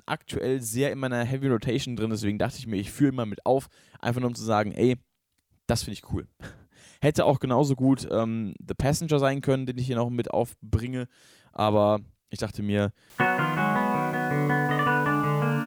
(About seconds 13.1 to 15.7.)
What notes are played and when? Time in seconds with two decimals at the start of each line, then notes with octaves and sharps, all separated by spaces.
13.20 F#3 B3 F#4
13.38 D#3 F3 F4
13.57 F#3 G#3 F#4
13.76 B3
13.94 D#3
14.13 B3
14.31 D3
14.50 B3
14.69 D3 D#5
14.79 D5
14.86 D3 B3 B4
15.06 G#3 D4 D5
15.23 D3
15.42 A#3